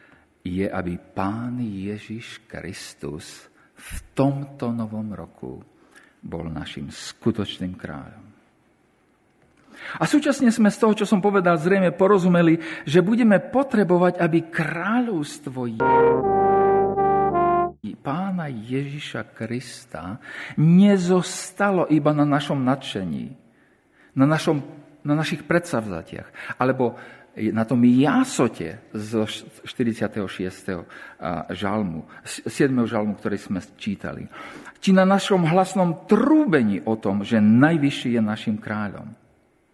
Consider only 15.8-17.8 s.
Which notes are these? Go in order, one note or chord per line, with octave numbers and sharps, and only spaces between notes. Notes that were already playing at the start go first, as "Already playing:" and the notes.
Already playing: D2 C3 D#3 A#4
G#1 G#2 G3 G4
D2 D3 G3 G4
F4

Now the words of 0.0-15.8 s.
je, aby pán Ježiš Kristus v tomto novom roku bol našim skutočným kráľom. A súčasne sme z toho, čo som povedal, zrejme porozumeli, že budeme potrebovať, aby kráľovstvo